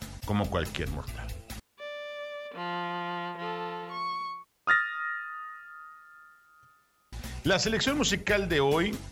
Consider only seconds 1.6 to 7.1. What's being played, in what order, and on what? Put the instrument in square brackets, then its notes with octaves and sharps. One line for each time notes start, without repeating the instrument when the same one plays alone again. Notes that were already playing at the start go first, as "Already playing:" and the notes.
[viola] D5
F3
F3 A4
C#6
[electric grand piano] D#6 F6 A6 A#6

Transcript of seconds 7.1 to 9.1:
La selección musical de hoy